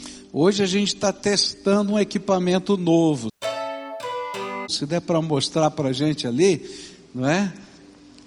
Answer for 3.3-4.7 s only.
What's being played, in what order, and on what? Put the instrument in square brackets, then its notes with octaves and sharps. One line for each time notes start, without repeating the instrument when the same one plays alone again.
[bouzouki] C#4 A4 E5
D4 B4
G3 B3 D4